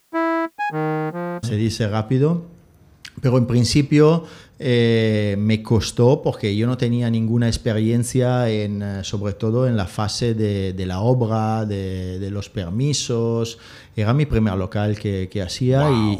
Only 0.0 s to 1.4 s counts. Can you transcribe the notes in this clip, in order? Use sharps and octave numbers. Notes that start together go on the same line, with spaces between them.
E4
G#5
D#3
F3